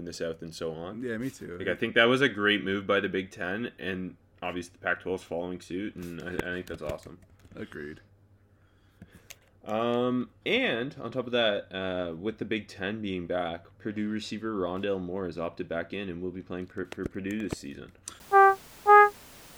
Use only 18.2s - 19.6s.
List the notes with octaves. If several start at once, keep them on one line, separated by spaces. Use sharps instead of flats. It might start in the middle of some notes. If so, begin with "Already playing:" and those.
G4
G#4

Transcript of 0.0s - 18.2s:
the south and so on. Yeah, me too. Like I think that was a great move by the Big Ten, and obviously the Pac-12 is following suit, and I, I think that's awesome. Agreed. Um, and on top of that, uh, with the Big Ten being back, Purdue receiver Rondale Moore has opted back in and will be playing for, Purdue this season.